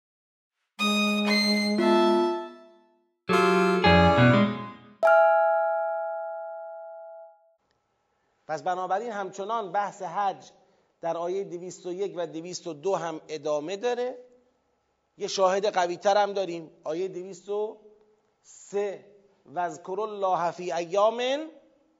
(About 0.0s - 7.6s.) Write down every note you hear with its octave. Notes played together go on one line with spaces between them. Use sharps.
G#3 D#6
C7
B3 F4 E5 A5
F#3 F4 G4 A4
F2 C#4 E4 G#4 D5
B2
G#3
E5 G#5 F6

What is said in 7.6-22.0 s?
پس بنابراین همچنان بحث حج در آیه 201 و 202 هم ادامه داره. یه شاهد قوی تر هم داریم. آیه 203 وذکر الله فی ایام